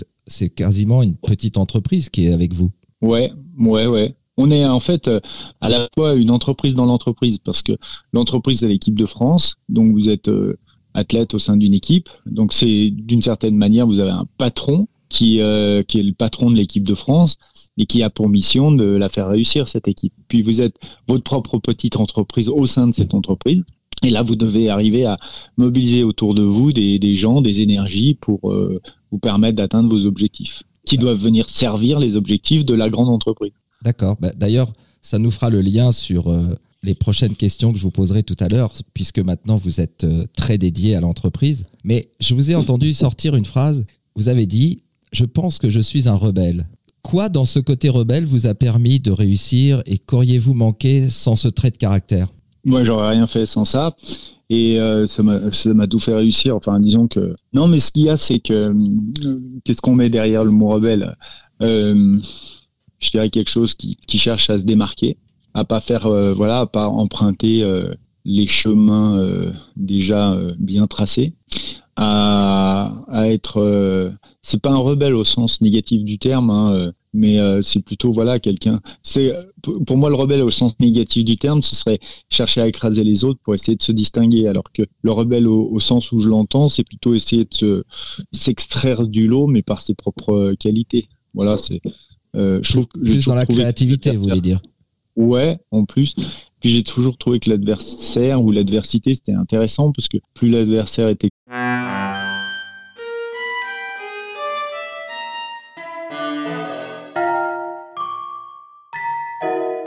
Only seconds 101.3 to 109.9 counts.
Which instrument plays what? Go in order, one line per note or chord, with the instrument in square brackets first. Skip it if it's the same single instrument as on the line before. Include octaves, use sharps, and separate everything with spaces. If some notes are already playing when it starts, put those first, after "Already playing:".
[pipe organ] B2
G2
G6
[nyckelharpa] A#4
B5
G5
G#4
D5
E5
A#5
[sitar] E4
D3 D4
E3 B3 A4
B2 C#5
[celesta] F4 D#5 F5 G5 A#5 F6
C#6 D6
A#5 A6 B6
E4 F#4 A#4 D#5 E5 F#5